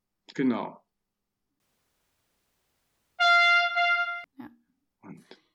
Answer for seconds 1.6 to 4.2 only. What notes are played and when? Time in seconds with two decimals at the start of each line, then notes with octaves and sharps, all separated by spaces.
3.20 F5
3.76 F5